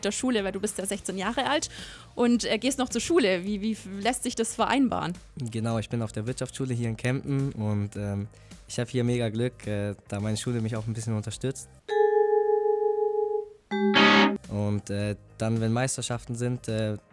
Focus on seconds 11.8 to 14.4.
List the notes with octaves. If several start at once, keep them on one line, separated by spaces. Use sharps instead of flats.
G#4 A4 G#5
G#3 G4
C#4 D#4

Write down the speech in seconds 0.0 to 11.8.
der Schule, weil du bist ja 16 Jahre alt und äh, gehst noch zur Schule. Wie, wie lässt sich das vereinbaren? Genau, ich bin auf der Wirtschaftsschule hier in Kempten und ähm, ich habe hier mega Glück, äh, da meine Schule mich auch ein bisschen unterstützt.